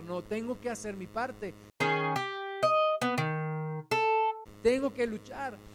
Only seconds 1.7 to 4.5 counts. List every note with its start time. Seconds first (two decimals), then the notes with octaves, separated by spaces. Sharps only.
1.80 D#3 C#4 G#4
2.16 G4
2.63 D#5
3.01 B3
3.18 D#3
3.91 A4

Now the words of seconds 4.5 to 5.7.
Tengo que luchar.